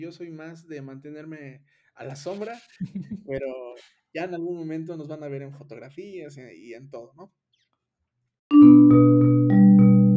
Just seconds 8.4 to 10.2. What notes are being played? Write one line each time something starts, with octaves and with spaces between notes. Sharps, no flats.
D4
B2 B3
B2
B2
G3
B2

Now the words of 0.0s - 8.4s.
Yo soy más de mantenerme a la sombra, pero ya en algún momento nos van a ver en fotografías y en todo, ¿no?